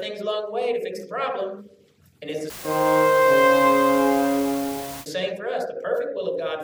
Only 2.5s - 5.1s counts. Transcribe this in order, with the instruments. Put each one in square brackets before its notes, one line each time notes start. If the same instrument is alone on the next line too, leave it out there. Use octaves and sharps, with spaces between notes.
[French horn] D#3 [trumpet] C5
[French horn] C#3